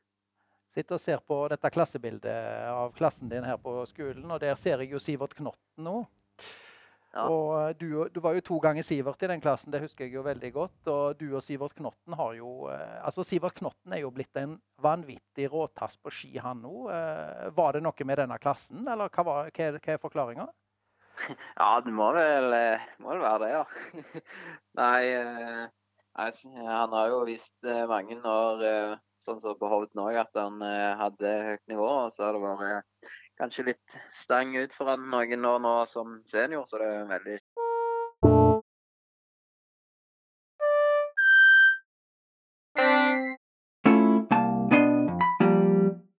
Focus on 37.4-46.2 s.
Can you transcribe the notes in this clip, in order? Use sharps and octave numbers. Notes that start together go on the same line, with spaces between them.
A#4
F2 A#2 A3 D4
D5
G6
C4 D4 B6 C7
A3 C#4 E4 F4 A4
C2 A#3 A5
B2 B3 D4 D#5 E5 C6
F2
B5
F3 G3 A#3